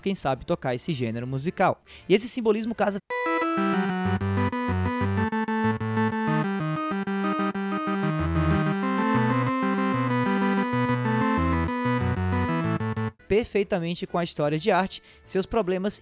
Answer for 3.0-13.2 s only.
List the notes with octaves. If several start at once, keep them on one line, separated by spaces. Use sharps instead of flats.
B4
E4
E4
G3
F#3
F#3
G2
G2
B3
B3
F#2
B3
G2
A3
A3
A3
A2
A2
A3
A3
D#3
G3
D#3
D#4
G3
G3
D#4
G3
G3
D#4
G3
D#3
E2
D#3
G3
G3
C4
A3
B2
C4
C4
G3
C4
B2
B3
G3
B3
B3
B2
B2
A3
C4
E2
B3
B3
B2
F#2
F#2
B3
E3
A2
A2
A2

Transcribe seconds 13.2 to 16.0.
perfeitamente com a história de arte, seus problemas